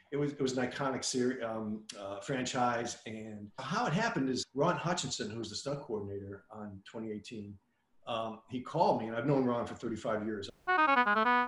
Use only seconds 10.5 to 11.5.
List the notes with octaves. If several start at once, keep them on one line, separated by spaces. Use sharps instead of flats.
F#4
D#4
C#4
B3
G#3
A3
B3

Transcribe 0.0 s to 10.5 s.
it was it was an iconic series um, uh, franchise. And how it happened is ron hutchinson who's the stunt coordinator on 2018 um, he called me, and I've known Ron for 35 years.